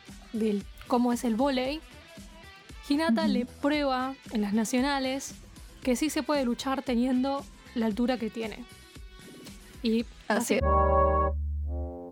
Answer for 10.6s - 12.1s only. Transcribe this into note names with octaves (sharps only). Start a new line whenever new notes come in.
D2 D#3 G3 C#5
F2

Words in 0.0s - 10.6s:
de cómo es el volei, Hinata le prueba en las nacionales que sí se puede luchar teniendo la altura que tiene. Y Así es.